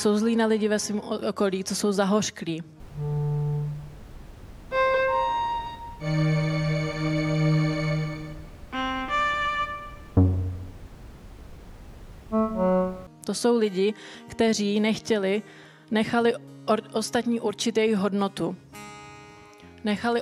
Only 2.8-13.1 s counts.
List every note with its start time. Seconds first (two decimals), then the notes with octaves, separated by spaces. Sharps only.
2.90 D3
4.73 C5
5.11 A#5
5.99 D#3 D5 C#7
8.73 C4
9.10 D5
10.17 F#2
12.31 A3
12.52 F#3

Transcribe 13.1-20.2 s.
To jsou lidi, kteří nechtěli, nechali ostatní určit jejich hodnotu. Nechali